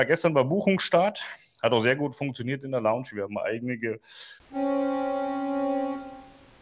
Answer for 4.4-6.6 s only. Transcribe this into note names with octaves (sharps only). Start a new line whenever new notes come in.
C4 C#4